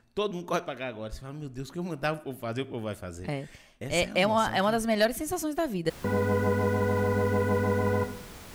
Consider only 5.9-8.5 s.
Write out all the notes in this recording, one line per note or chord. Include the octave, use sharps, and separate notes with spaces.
G2 G#3 B3 B4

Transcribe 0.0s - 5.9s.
todo mundo corre pra cá agora. Você fala, meu Deus, o que eu mandava o povo fazer, o povo vai fazer. É, é, a é, uma, é uma das melhores sensações da vida.